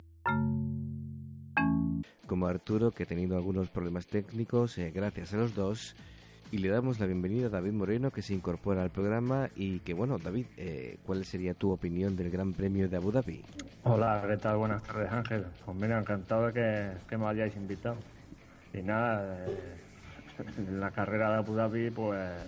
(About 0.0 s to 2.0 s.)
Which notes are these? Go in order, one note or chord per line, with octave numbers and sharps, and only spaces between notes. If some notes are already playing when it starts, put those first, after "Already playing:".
Already playing: E2
F#2 C#3 A3
E2 E3 A3 C#4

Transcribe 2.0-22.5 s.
como a Arturo, que ha tenido algunos problemas técnicos, eh, gracias a los dos. Y le damos la bienvenida a David Moreno, que se incorpora al programa. Y que, bueno, David, eh, ¿cuál sería tu opinión del Gran Premio de Abu Dhabi? Hola, ¿qué tal? Buenas tardes, Ángel. Pues mira, encantado de que, me hayáis invitado. Y nada, eh, la carrera de Abu Dhabi, pues,